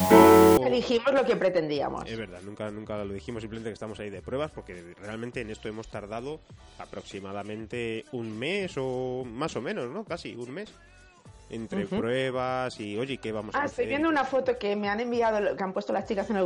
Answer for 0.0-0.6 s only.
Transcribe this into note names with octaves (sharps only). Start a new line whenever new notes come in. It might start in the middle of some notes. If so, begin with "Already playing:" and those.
Already playing: F#2
F#3 A3 E4 A4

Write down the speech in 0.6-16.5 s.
Nunca dijimos lo que pretendíamos. Es verdad, nunca, nunca lo dijimos, simplemente que estamos ahí de pruebas, porque realmente en esto hemos tardado aproximadamente un mes o más o menos, ¿no? Casi un mes entre uh -huh. pruebas y oye, ¿qué vamos ah, a hacer? estoy viendo una foto que me han enviado, que han puesto las chicas en el